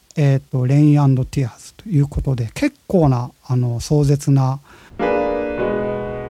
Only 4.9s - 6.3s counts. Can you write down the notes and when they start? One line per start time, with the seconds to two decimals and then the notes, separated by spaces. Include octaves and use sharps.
4.99 A#3 D4 G#4 B4
5.58 B2 G#3 B3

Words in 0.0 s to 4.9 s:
えっと、レインティアーズということで結構なあの壮絶な、